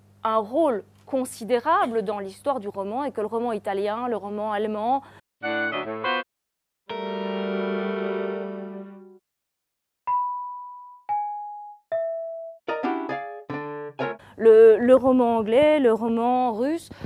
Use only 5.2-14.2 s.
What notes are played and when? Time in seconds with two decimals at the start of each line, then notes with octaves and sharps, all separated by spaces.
5.43 A2 D4 F#5
5.72 D2 F#3 C#4 D4 D#5 E5
5.84 A2
6.04 B3 F4 F#4 B4 C5
6.90 G3 A3 F#4 A#4
10.07 B5
11.09 G#5
11.92 E5
12.68 A#4 D5 D#5 A#5
12.83 C#4 D4 E4 F#4 G4
13.09 G#4 D5 F5
13.50 D3 D4
13.99 A3 F4 A#4 C#5 E5 G#5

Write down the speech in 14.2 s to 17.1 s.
le, roman anglais, le roman russe,